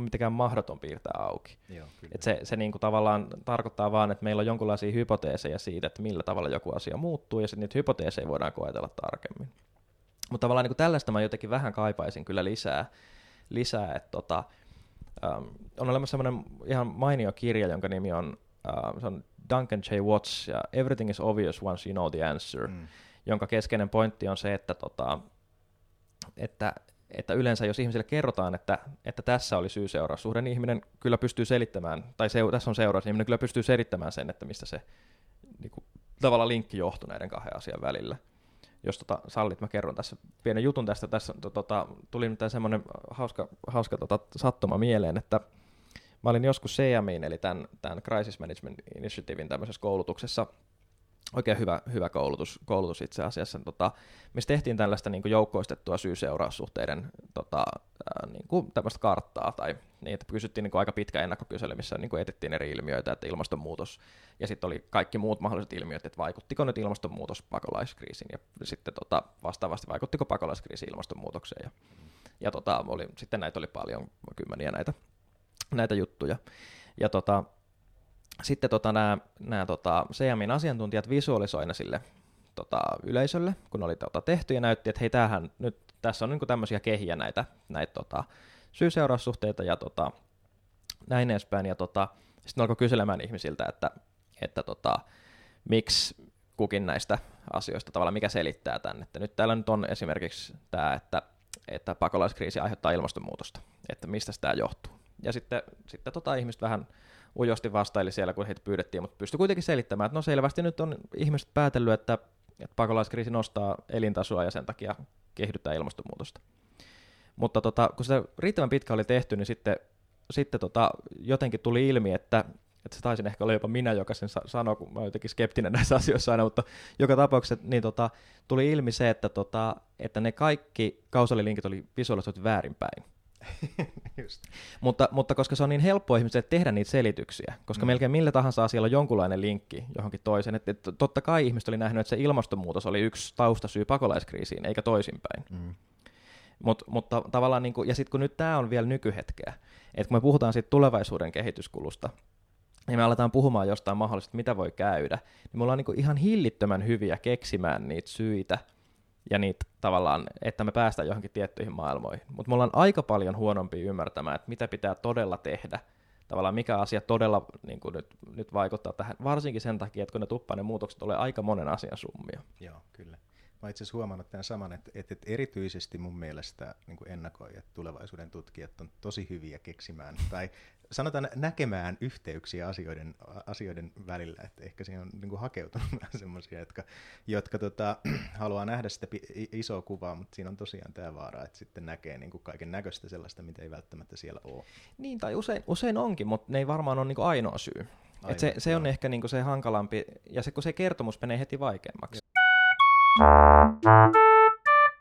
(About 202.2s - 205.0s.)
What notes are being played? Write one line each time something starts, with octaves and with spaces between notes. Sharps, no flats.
F#5
C#6
D2
A2
A4
D5